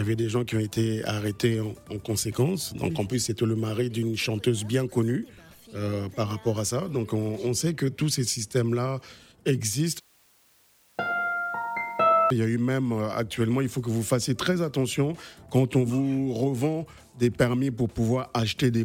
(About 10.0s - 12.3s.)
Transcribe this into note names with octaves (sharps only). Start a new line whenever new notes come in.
F5
A#5
C7
E5